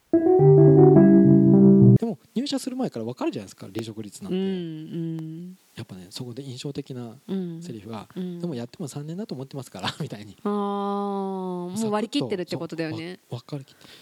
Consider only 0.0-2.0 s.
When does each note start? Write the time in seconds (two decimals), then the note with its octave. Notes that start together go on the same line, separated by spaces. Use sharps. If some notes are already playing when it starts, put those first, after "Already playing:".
0.13 E4
0.26 F#4
0.39 D3 G4
0.58 E4
0.68 C#4
0.77 F#4
0.96 G3 E4
1.25 C#3
1.54 G3
1.81 B2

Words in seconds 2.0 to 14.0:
で。も入社する前から分かるじゃないですか離職率なんうて、んやっぱねそこで印象的なうん。セリフが、うん。でもやっても3年だと思ってますから みたいに。あーもう割り切ってるってことだよね。分かりきって